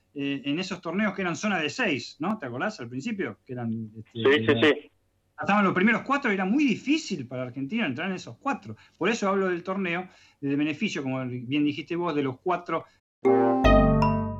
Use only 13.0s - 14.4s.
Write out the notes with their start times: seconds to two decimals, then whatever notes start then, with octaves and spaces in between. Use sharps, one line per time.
13.25 A#2 C4 G4
13.64 G1 A3 D#5 E5
14.02 B5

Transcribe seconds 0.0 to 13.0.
eh, en esos torneos que eran zona de seis, ¿no? ¿Te acordás al principio? Que eran, este, sí, sí, sí. Estaban los primeros cuatro era muy difícil para Argentina entrar en esos cuatro. Por eso hablo del torneo de beneficio, como bien dijiste vos, de los cuatro